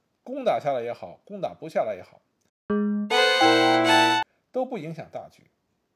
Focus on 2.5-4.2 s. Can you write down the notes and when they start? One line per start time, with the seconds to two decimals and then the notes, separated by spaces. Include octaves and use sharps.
2.70 G#3
3.11 B3 A4 C5 F#5
3.41 A#2 E4 A#4 G5
3.85 F#5 A5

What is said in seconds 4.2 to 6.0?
都不影响大局。